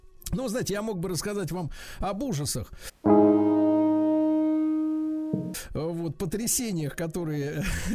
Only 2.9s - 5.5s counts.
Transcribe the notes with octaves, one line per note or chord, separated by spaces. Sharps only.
G#2 D#4 E4 G#4